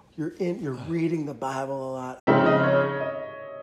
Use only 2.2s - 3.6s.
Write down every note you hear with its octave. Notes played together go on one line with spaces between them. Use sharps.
C#3 F3 G#3 C4 D#4 E5
D#5
C#5
D#5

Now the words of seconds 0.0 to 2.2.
You're in. You're reading the Bible a lot.